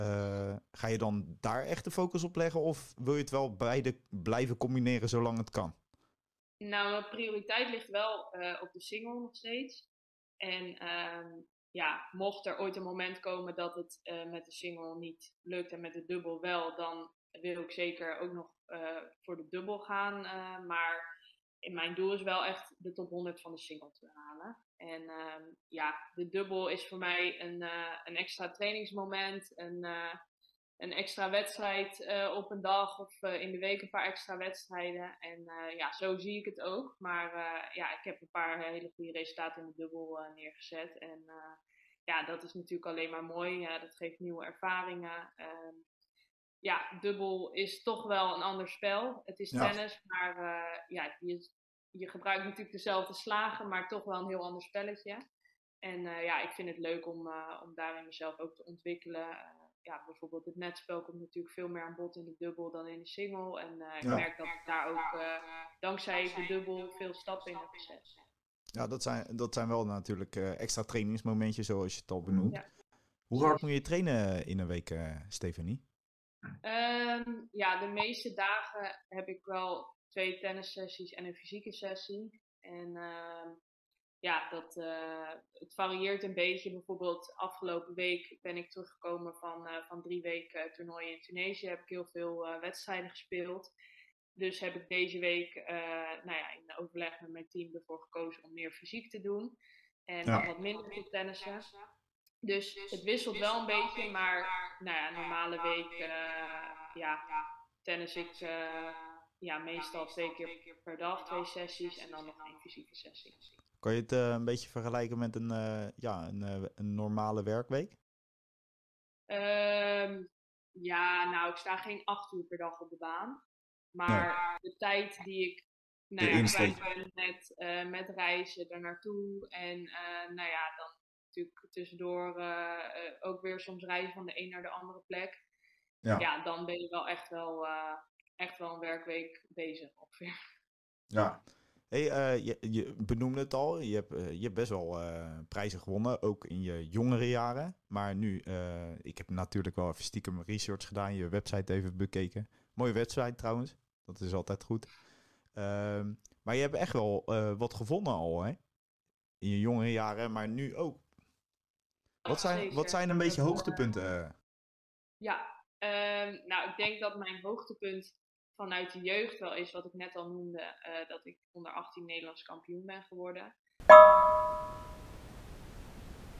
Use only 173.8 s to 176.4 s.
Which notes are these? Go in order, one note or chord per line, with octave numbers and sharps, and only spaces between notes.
D#5 G5 B5 C#6 D#6 E6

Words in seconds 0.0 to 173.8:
ga je dan daar echt de focus op leggen? Of wil je het wel beide blijven combineren zolang het kan? Nou, mijn prioriteit ligt wel uh, op de single nog steeds. En um, ja, mocht er ooit een moment komen dat het uh, met de single niet lukt en met de dubbel wel, dan wil ik zeker ook nog uh, voor de dubbel gaan. maar mijn doel is wel echt de top 100 van de single te halen. En um, ja, de dubbel is voor mij een, een extra trainingsmoment. Een, een extra wedstrijd uh, op een dag of uh, in de week een paar extra wedstrijden. En uh, ja, zo zie ik het ook. Maar ja, ik heb een paar hele goede resultaten in de dubbel neergezet. En ja, dat is natuurlijk alleen maar mooi. dat geeft nieuwe ervaringen. Ehm, ja, dubbel is toch wel een ander spel. Het is ja. tennis, maar ja, je, je gebruikt natuurlijk dezelfde slagen, maar toch wel een heel ander spelletje. En ja, ik vind het leuk om, om daarin mezelf ook te ontwikkelen ja, bijvoorbeeld het netspel komt natuurlijk veel meer aan bod in de dubbel dan in de single. En uh, ik merk dat ik daar ook uh, dankzij de dubbel veel stappen in heb gezet. Ja, dat zijn, dat zijn wel natuurlijk uh, extra trainingsmomentjes zoals je het al benoemt. Ja. Hoe hard moet je trainen in een week, Stefanie? Um, ja, de meeste dagen heb ik wel twee tennissessies en een fysieke sessie. En ehm, ja, dat, uh, het varieert een beetje. Bijvoorbeeld afgelopen week ben ik teruggekomen van, uh, van drie weken toernooien in Tunesië. Heb ik heel veel uh, wedstrijden gespeeld. Dus heb ik deze week nou ja, in overleg met mijn team ervoor gekozen om meer fysiek te doen. En ja. wat minder te tennissen. Dus het wisselt wel een beetje, maar nou ja, normale week ja, tennis ik ja, meestal twee keer per dag, twee sessies en dan nog een fysieke sessie. Kan je het uh, een beetje vergelijken met een, uh, ja, een, uh, een normale werkweek? Um, ja, nou, ik sta geen acht uur per dag op de baan. Maar de tijd die ik nou ja, kwijt ben met, met reizen er naartoe. En nou ja, dan natuurlijk tussendoor ook weer soms reizen van de een naar de andere plek. Ja, ja dan ben je wel echt wel, echt wel een werkweek bezig ongeveer. Ja, Hey, uh, je, je, benoemde het al, je hebt, uh, je hebt best wel uh, prijzen gewonnen, ook in je jongere jaren. Maar nu, ik heb natuurlijk wel even stiekem research gedaan, je website even bekeken. Mooie website trouwens, dat is altijd goed. Ehm, maar je hebt echt wel wat gevonden al, hè? In je jongere jaren, maar nu ook. Wat zijn, wat zijn een beetje hoogtepunten? Ja, um, nou, ik denk dat mijn hoogtepunt vanuit de jeugd wel is wat ik net al noemde, uh, dat ik onder 18 Nederlands kampioen ben geworden.